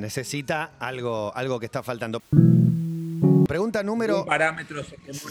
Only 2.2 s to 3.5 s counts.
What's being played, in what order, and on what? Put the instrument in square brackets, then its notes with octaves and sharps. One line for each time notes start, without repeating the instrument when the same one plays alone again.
[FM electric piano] D3
[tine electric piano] B2 F#3 A3 [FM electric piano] E3
[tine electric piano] D3 F#3 C#4 F#4